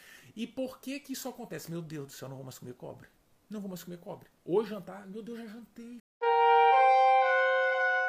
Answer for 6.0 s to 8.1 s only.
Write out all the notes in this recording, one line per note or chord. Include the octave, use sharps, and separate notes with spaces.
A#4 G5
C5
F#5
F#5